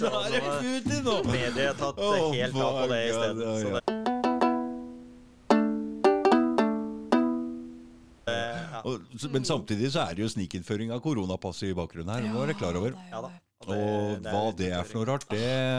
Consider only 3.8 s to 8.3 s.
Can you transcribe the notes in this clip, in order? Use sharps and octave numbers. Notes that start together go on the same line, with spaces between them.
A3
B3
B3 E4
B3 E4
A3 D4
D4 G4
G4
B3 E4
A3 D4
B3 E4